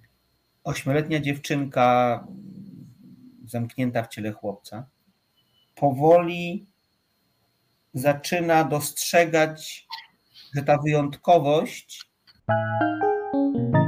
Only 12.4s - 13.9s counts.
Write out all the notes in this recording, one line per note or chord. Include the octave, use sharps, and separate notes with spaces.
A2 E5 G#5 F#6
D#4 F5 F6 G6
G#4 G5
C#4
B2 A#3
A2 C#3 E3 D#5 A#5 A6